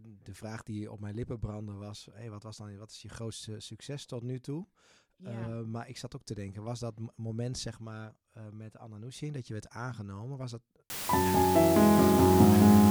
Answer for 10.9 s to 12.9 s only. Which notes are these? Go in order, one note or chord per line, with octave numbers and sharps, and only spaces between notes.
B5
F#2 A5
F#2 G#5
E3 E5
G#3
F#2
F#2
G#2
G#3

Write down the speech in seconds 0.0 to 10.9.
de vraag die op mijn lippen brandde was, hey, wat was dan, wat is je grootste succes tot nu toe? ja. Eh, maar ik zat ook te denken, was dat moment zeg maar eh, met Anna Nushin, dat je werd aangenomen, was dat,